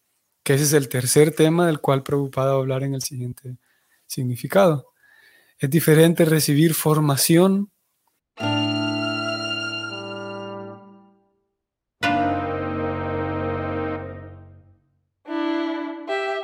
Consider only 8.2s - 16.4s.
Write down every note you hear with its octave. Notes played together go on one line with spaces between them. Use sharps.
A2 D4 E5 F6
G3
F#1 A#3 C4 D4 D#4 F4 B4
D4 E4
G4 E5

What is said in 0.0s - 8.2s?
que ese es el tercer tema del cual a hablar en el siguiente significado. Es diferente recibir formación